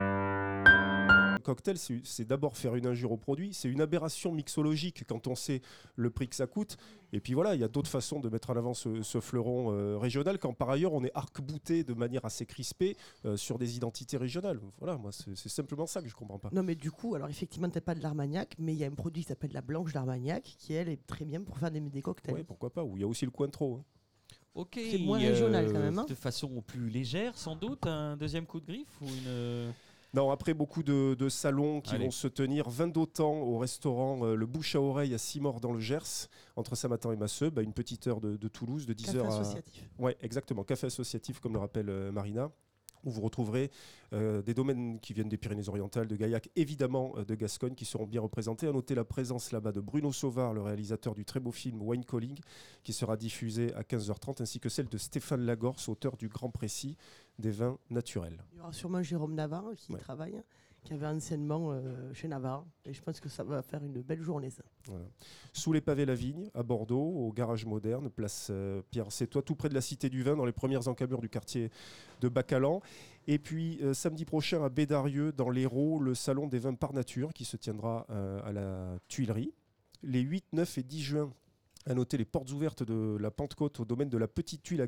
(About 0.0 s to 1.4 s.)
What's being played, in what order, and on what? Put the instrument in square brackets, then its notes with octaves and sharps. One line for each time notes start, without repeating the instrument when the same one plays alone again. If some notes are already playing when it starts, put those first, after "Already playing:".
Already playing: [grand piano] G2
G6
F6